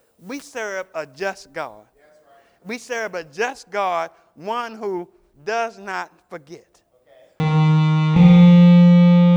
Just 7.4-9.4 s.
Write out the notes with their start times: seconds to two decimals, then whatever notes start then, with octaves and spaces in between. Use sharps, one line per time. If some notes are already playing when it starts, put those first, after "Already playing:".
Already playing: D#3
8.16 F3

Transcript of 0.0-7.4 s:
we serve a just God we serve a just God, one who does not forget. Okay.